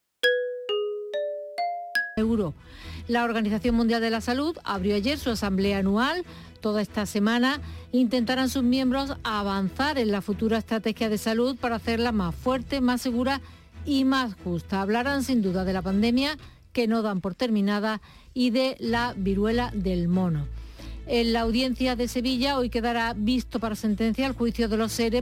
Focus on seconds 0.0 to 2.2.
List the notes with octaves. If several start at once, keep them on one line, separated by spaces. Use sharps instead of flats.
B4 G#6
G#4
D5
F5
G#6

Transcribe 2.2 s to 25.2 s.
euro. La Organización Mundial de la Salud abrió ayer su asamblea anual. Toda esta semana intentarán sus miembros avanzar en la futura estrategia de salud para hacerla más fuerte, más segura y más justa. Hablarán sin duda de la pandemia que no dan por terminada y de la viruela del mono. En la audiencia de Sevilla hoy quedará visto para sentencia el juicio de los SERE